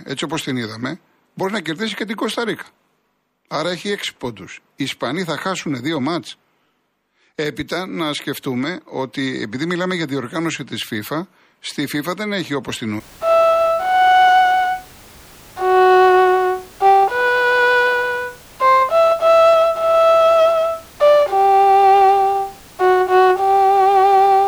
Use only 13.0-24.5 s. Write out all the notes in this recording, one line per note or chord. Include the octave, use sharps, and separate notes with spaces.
E5
F#5
F#4
G4
B4
C5
E5
E5
E5
D5
G4
F#4
F#4
G4